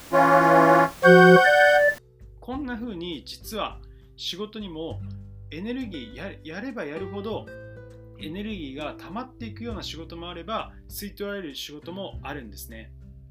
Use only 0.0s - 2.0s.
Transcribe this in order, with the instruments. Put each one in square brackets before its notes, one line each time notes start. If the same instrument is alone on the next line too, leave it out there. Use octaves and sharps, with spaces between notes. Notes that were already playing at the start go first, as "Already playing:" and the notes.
[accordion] E3 C#4 F4
[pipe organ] F3 F#4 C5 [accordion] F#5 G6
[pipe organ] D5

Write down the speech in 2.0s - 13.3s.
こんな風に実は仕事にもエネルギーやればやるほどエネルギーが溜まっていくような仕事もあれば吸い取られる仕事もあるんですね。